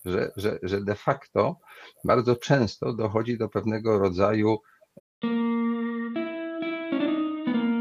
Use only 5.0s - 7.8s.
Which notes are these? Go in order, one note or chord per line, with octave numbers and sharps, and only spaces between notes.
A#3
E4
E4
C#4
D4
D#4
B3
A#3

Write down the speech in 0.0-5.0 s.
że, że, że de facto bardzo często dochodzi do pewnego rodzaju